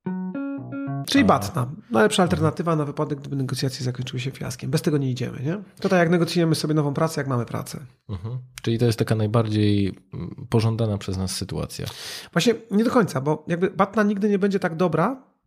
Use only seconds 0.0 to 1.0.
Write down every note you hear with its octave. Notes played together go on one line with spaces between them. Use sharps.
F#3
C#4
B1
C#4
C#3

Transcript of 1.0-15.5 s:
Czyli a- batna. Najlepsza alternatywa na wypadek, gdyby negocjacje zakończyły się fiaskiem. Bez tego nie idziemy. Nie? To tak jak negocjujemy sobie nową pracę, jak mamy pracę. Mhm. Czyli to jest taka najbardziej mm, pożądana przez nas sytuacja. Właśnie nie do końca, bo jakby batna nigdy nie będzie tak dobra,